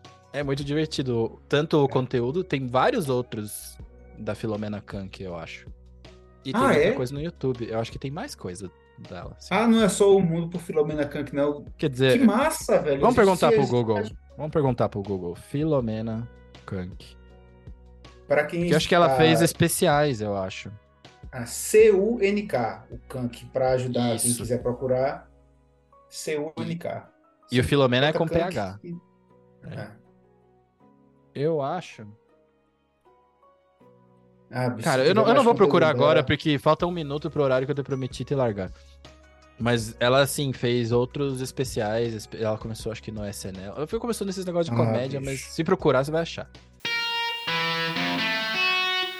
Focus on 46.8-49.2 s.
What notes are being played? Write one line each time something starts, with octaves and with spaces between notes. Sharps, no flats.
A#4
E3
F2
A3
F#4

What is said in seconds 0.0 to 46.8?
é muito divertido. Tanto o conteúdo, tem vários outros da Filomena Kank, eu acho. E tem ah, muita é? coisa no YouTube. Eu acho que tem mais coisa dela. Assim. Ah, não é só o mundo por Filomena Kank, não. Quer dizer. Que massa, velho. Vamos perguntar pro Google. Vamos perguntar pro Google. Filomena Kank. Para quem. Que acho que ela fez especiais, eu acho. A C-U-N-K, o Kank, para ajudar Isso. quem quiser procurar. C-U-N-K. E o Filomena é com PH. É. é. Eu acho. Ah, bicho, Cara, eu não, eu não vou procurar agora porque falta um minuto pro horário que eu te prometi te largar. Mas ela, assim, fez outros especiais. Ela começou, acho que no SNL. Ela foi, começou nesses negócios de ah, comédia, bicho. mas se procurar, você vai achar.